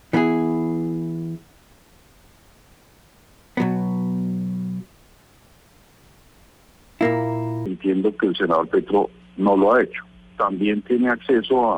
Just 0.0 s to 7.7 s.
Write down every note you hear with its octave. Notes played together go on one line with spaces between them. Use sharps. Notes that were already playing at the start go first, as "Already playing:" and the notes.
E3 B3 E4 G#4
B2 F#3 B3
A#2 A#3 E4